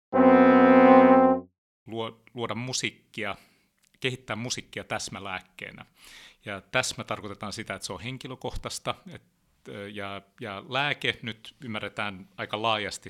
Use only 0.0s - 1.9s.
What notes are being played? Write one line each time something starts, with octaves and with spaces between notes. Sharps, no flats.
F#2 B3 C4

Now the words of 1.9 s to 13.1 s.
luoda musiikkia, kehittää musiikkia täsmälääkkeenä. Ja täsmä tarkoitetaan sitä, että se on henkilökohtaista, että ja, ja lääke nyt ymmärretään aika laajasti